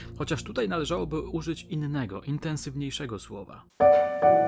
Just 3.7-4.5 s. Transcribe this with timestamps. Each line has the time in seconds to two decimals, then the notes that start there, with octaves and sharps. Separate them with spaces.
3.80 D5 F#5
4.22 D5 F#5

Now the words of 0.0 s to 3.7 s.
chociaż tutaj należałoby użyć innego, intensywniejszego słowa.